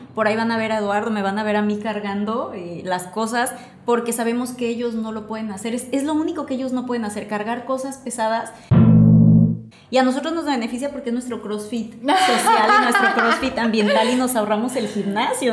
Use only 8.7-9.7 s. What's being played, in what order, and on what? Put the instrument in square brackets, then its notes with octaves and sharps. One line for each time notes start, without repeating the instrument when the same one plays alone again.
[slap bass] A#2 E3 A3 A#3